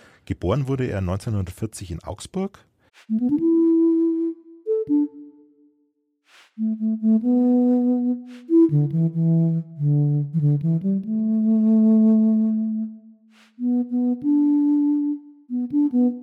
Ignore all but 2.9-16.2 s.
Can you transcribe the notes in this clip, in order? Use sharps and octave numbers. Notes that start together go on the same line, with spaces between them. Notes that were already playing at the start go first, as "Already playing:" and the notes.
A3
B3
D4
E4
A4
D4
A3
A3
A3
B3
E4
D3
E3
E3
D3
E3
D3
E3
G3
A3
B3
B3
D4
B3
D4
B3